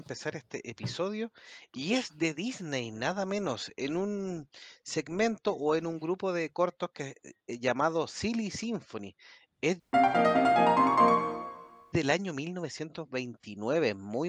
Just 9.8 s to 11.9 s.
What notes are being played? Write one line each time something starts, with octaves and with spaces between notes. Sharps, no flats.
C3 F5
G5
F3 A#3 D#4 F5
D#5
C3 F5
F5
F3 A#3 D#4 G#5
A#5
C3 C6
C#6
F3 A#3 D#4 C6
C#6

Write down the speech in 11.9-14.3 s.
del año 1929, muy,